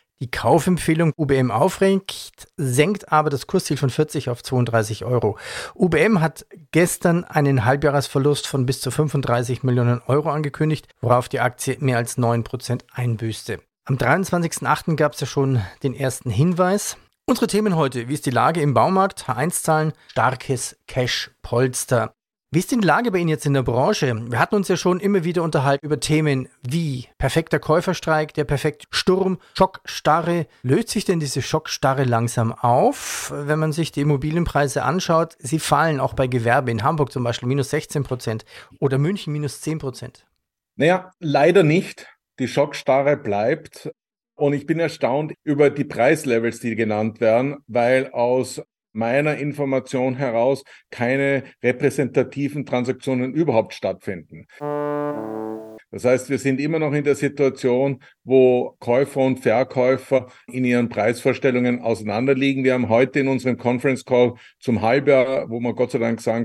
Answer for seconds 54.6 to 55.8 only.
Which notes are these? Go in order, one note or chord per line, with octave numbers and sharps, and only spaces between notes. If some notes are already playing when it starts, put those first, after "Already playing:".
Already playing: D3
A2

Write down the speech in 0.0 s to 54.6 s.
die Kaufempfehlung UBM aufrecht, senkt aber das Kursziel von 40 auf 32 Euro. UBM hat gestern einen Halbjahresverlust von bis zu 35 Millionen Euro angekündigt, worauf die Aktie mehr als 9% einbüßte. Am 23.08. gab es ja schon den ersten Hinweis. Unsere Themen heute, wie ist die Lage im Baumarkt, H1-Zahlen, starkes Cash-Polster. Wie ist denn die Lage bei Ihnen jetzt in der Branche? Wir hatten uns ja schon immer wieder unterhalten über Themen wie perfekter Käuferstreik, der perfekte Sturm, Schockstarre. Löst sich denn diese Schockstarre langsam auf? Wenn man sich die Immobilienpreise anschaut, sie fallen auch bei Gewerbe in Hamburg zum Beispiel minus 16 Prozent oder München minus 10 Prozent. Naja, leider nicht. Die Schockstarre bleibt. Und ich bin erstaunt über die Preislevels, die genannt werden, weil aus meiner Information heraus keine repräsentativen Transaktionen überhaupt stattfinden.